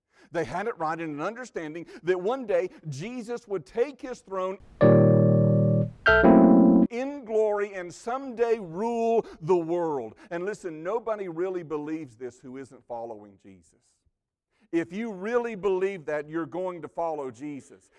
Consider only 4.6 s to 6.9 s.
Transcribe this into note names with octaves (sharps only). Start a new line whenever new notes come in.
A#2 D#3 G3 C#5 D5
B1 A4 E5 F6 G6
F#3 A3 A#3 C4 C#4 E4